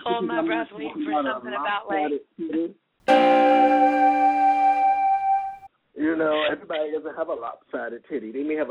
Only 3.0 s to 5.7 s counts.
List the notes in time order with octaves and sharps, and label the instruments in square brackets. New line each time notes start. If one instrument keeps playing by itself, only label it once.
[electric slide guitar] D4 C5 [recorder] G5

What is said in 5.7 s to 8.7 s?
You know, everybody doesn't have a lopsided titty. They may have